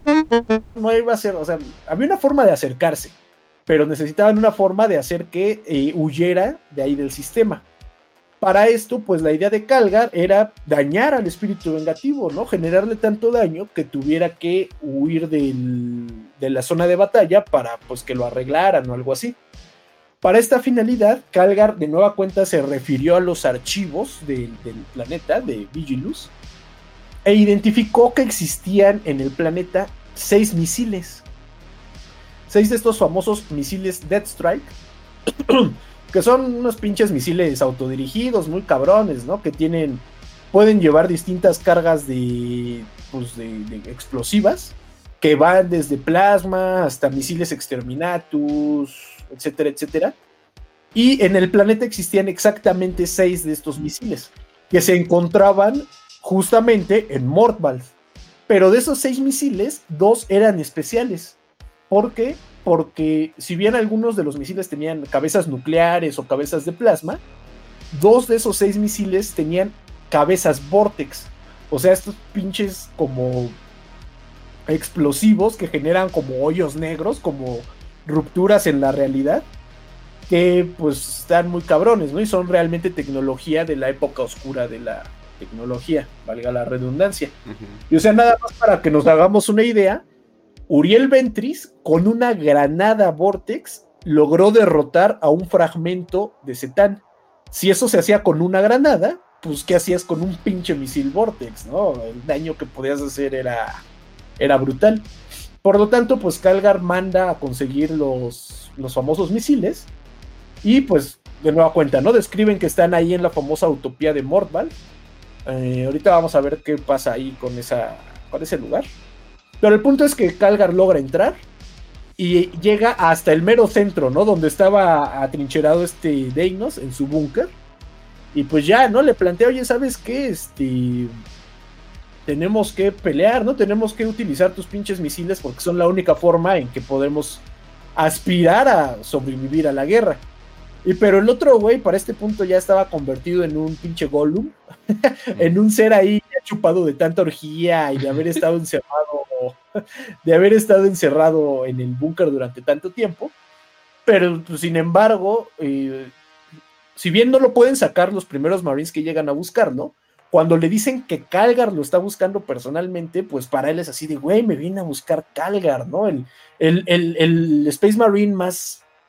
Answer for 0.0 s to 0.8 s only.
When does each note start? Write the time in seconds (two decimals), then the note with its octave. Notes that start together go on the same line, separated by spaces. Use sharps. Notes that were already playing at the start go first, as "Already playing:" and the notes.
0.07 D4
0.14 D#4
0.32 A#3
0.50 A3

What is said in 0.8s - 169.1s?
No iba a ser, o sea, había una forma de acercarse, pero necesitaban una forma de hacer que eh, huyera de ahí del sistema. Para esto, pues la idea de Calgar era dañar al espíritu vengativo, ¿no? Generarle tanto daño que tuviera que huir de la zona de batalla para pues que lo arreglaran o algo así. Para esta finalidad, Calgar de nueva cuenta se refirió a los archivos del, planeta de Vigilus e identificó que existían en el planeta seis misiles. Seis de estos famosos misiles Death Strike que son unos pinches misiles autodirigidos, muy cabrones, ¿no? Que tienen, pueden llevar distintas cargas de, pues de, explosivas, que van desde plasma hasta misiles exterminatus, etcétera, etcétera. Y en el planeta existían exactamente seis de estos misiles, que se encontraban justamente en Mortval. Pero de esos seis misiles, dos eran especiales. Porque porque si bien algunos de los misiles tenían cabezas nucleares o cabezas de plasma, dos de esos seis misiles tenían cabezas vortex. O sea, estos pinches como explosivos que generan como hoyos negros, como rupturas en la realidad, que pues están muy cabrones, ¿no? Y son realmente tecnología de la época oscura de la tecnología, valga la redundancia. Y o sea, nada más para que nos hagamos una idea, Uriel Ventris, con una granada Vortex, logró derrotar a un fragmento de Setán. Si eso se hacía con una granada, pues ¿qué hacías con un pinche misil Vortex? ¿no? El daño que podías hacer era, era brutal. Por lo tanto, pues Calgar manda a conseguir los, los famosos misiles. Y pues, de nueva cuenta, ¿no? Describen que están ahí en la famosa utopía de Mortval. Eh, ahorita vamos a ver qué pasa ahí con, esa, con ese lugar. Pero el punto es que Calgar logra entrar y llega hasta el mero centro, ¿no? Donde estaba atrincherado este Deinos en su búnker. Y pues ya, ¿no? Le plantea, oye, ¿sabes qué? Este. Tenemos que pelear, ¿no? Tenemos que utilizar tus pinches misiles porque son la única forma en que podemos aspirar a sobrevivir a la guerra. Y pero el otro güey para este punto ya estaba convertido en un pinche Gollum, en un ser ahí chupado de tanta orgía y de haber estado encerrado, de haber estado encerrado en el búnker durante tanto tiempo. Pero pues, sin embargo, eh, si bien no lo pueden sacar los primeros Marines que llegan a buscarlo, cuando le dicen que Calgar lo está buscando personalmente, pues para él es así de, güey, me viene a buscar Calgar, ¿no? El, el, el, el Space Marine más